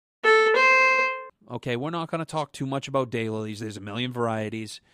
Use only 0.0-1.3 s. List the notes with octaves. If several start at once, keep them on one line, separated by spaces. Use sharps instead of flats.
A4
C5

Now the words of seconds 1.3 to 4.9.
Okay, we're not going to talk too much about daylilies. There's a million varieties.